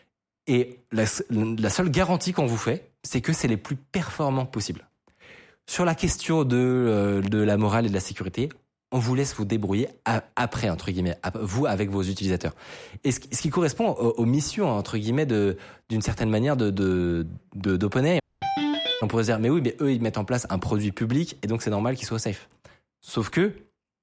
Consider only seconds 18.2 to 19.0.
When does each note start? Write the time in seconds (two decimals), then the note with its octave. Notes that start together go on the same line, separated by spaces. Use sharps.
18.43 G5
18.57 D4
18.74 E5
18.85 B4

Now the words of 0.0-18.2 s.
et la, la seule garantie qu'on vous fait, c'est que c'est les plus performants possibles. Sur la question de, euh, de la morale et de la sécurité, on vous laisse vous débrouiller après, entre guillemets, vous avec vos utilisateurs. Et ce, qui- correspond aux, missions, entre guillemets, de d'une certaine manière de de d'OpenAI.